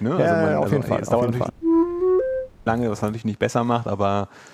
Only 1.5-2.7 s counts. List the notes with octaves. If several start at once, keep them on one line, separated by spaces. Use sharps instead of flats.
E4
F4
F#4
C5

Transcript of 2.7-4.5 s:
lange, was natürlich nicht besser macht, aber